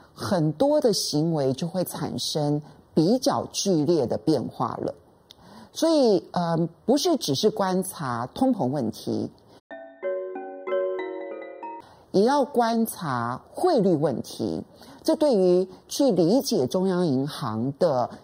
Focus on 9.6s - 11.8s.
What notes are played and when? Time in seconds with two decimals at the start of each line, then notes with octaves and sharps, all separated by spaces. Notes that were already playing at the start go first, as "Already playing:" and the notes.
9.71 C#4 E5
10.03 F#4 A#4 C#5
10.35 C#4
10.67 F#4 A#4 C#5
10.99 E4 F5
11.21 F5
11.31 A4 C5
11.42 F5
11.62 E4 A#5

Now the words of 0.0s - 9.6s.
很多的行为就会产生比较剧烈的变化了。所以，嗯，不是只是观察通膨问题。